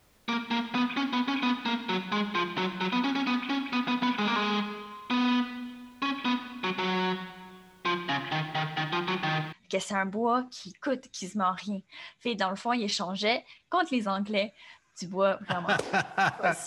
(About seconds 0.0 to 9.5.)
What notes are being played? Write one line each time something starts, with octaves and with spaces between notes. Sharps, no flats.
A#3
A#3
B3
C#4
B3
C#4
B3
A#3
F#3
G#3
F3
F#3
F#3
B3
C#4
C#4
B3
C#4
B3
B3
B3
G#3
A#3
G#3
B3
C#4
B3
F#3
F#3
F3
C#3
D#3
D#3
D#3
F3
F#3
D#3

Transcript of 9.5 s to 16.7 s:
que c'est un bois qui coûte quasiment rien. Fait dans le fond, ils échangeaient contre les Anglais du bois vraiment.